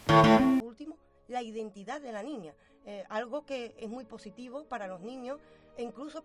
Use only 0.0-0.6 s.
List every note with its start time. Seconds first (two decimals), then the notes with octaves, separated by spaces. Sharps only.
0.09 A2 D#3
0.23 A2 A3
0.39 C4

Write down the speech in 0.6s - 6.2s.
último, la identidad de la niña. Eh, algo que es muy positivo para los niños e incluso